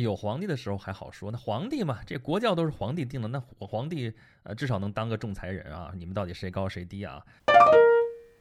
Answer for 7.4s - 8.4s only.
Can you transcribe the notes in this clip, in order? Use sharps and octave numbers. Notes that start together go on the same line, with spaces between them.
D5
F5
D6
D#5
A#4